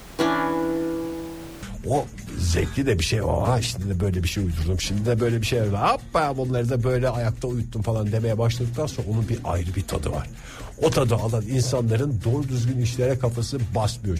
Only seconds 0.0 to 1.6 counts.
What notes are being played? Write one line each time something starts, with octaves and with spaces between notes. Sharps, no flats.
E3 C#4 D4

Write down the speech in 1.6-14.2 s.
o zevkli de bir şey. Aa şimdi de böyle bir şey uydurdum. Şimdi de böyle bir şey Hoppa bunları da böyle ayakta uyuttum falan demeye başladıktan sonra onun bir ayrı bir tadı var. O tadı alan insanların doğru düzgün işlere kafası basmıyor.